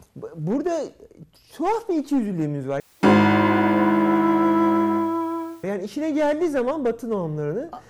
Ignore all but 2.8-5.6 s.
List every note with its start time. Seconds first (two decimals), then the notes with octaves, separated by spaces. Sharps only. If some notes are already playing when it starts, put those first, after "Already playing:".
3.03 G#1 G#2 E4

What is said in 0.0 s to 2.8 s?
Burada tuhaf bir ikiyüzlülüğümüz var.